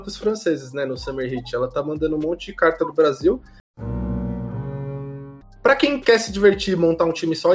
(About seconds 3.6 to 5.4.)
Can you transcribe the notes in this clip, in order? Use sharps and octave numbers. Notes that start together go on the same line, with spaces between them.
B1 A#2
C#3